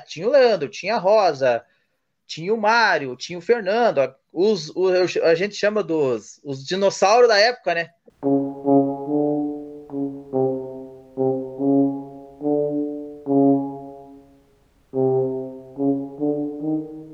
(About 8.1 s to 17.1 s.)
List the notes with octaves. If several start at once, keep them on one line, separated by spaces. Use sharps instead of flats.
C#3
C#3
D3
C#3
C3
C3
C#3
D3
C#3
C3
C#3
D3
D#3